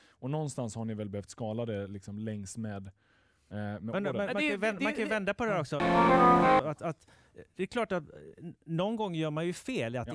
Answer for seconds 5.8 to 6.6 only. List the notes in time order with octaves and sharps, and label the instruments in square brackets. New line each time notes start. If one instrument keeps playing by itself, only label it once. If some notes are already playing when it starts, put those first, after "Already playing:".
Already playing: [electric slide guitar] F3 A3 C#4 F4 A4
[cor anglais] A#3
C4
B3
[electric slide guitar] D#3 G#3 [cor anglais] C4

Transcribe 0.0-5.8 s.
Och någonstans har ni väl behövt skala det liksom längs med, eh, med Men, men, man, det- kan ju vända, det- det- på det här också.